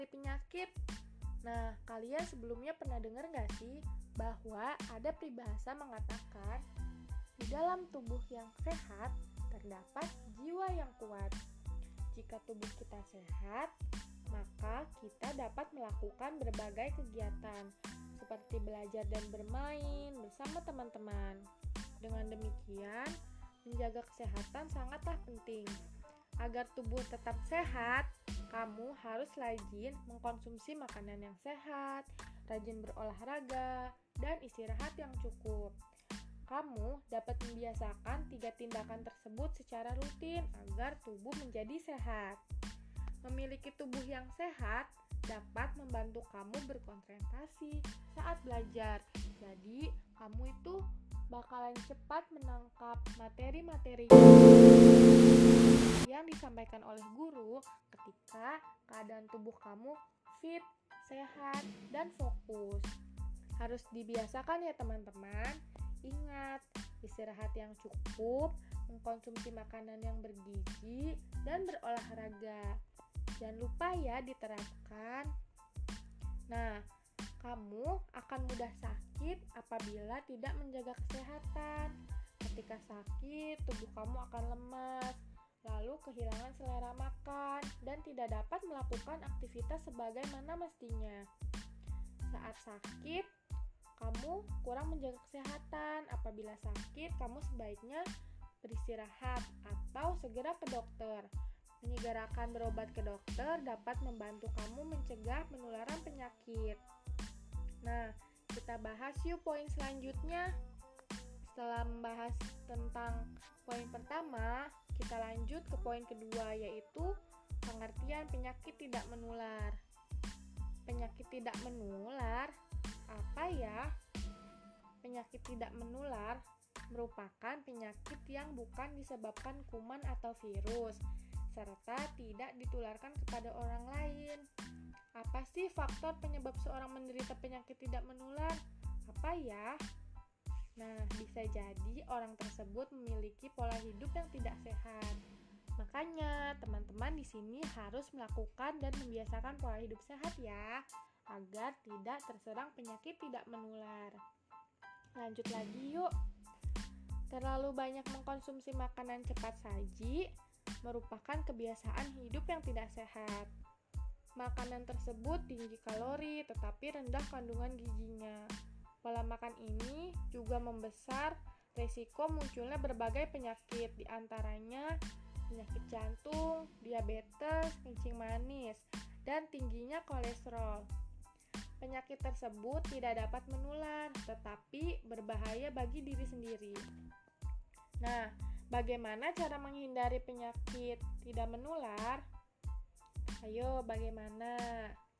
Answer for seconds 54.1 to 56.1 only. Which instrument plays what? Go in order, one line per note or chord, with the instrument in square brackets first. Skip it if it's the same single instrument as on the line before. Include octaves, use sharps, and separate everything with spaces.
[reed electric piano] E3 A#3 C4 F4 A4 C5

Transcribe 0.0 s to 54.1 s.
penyakit. Nah, kalian sebelumnya pernah dengar nggak sih bahwa ada peribahasa mengatakan di dalam tubuh yang sehat terdapat jiwa yang kuat. Jika tubuh kita sehat, maka kita dapat melakukan berbagai kegiatan seperti belajar dan bermain bersama teman-teman. Dengan demikian, menjaga kesehatan sangatlah penting. Agar tubuh tetap sehat, kamu harus rajin mengkonsumsi makanan yang sehat, rajin berolahraga, dan istirahat yang cukup. Kamu dapat membiasakan tiga tindakan tersebut secara rutin agar tubuh menjadi sehat. Memiliki tubuh yang sehat dapat membantu kamu berkonsentrasi saat belajar. Jadi, kamu itu bakalan cepat menangkap materi-materi